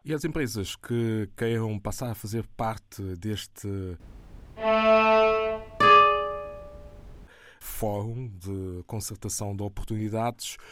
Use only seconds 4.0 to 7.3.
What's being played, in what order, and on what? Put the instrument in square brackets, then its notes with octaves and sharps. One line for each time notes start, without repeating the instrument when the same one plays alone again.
[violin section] A3
[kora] G#4 D5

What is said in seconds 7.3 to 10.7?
fórum de concertação de oportunidades,